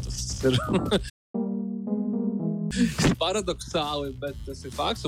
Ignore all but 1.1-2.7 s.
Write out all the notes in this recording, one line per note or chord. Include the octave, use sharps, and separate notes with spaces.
G3 A#3
G#3 B3
G3 A#3
E3 G#3